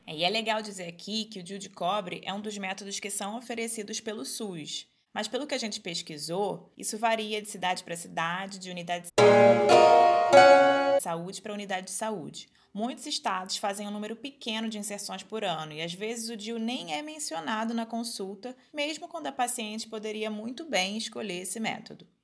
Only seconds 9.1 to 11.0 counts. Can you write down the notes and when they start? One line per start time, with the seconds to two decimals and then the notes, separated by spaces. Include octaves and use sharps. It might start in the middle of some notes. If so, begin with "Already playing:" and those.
9.18 A#2 G3 G#3
9.69 F4 F#4 A#4 D#5
10.33 C#4 F#5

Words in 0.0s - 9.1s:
É, e é legal dizer aqui que o DIU de cobre é um dos métodos que são oferecidos pelo SUS. Mas pelo que a gente pesquisou, isso varia de cidade para cidade, de unidade de